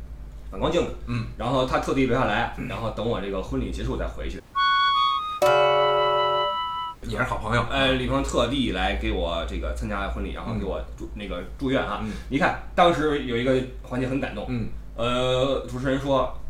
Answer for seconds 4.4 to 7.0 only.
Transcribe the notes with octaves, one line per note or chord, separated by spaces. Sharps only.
C#6 F#6
D#6
C#3 F#4 D5 B5 E6